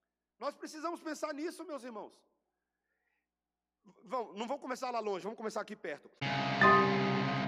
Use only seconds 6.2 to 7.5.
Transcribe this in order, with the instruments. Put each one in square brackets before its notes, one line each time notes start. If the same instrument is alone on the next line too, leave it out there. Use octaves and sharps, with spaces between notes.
[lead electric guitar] C2 C#3
[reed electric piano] G3 G4 [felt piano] C6 D#6 A6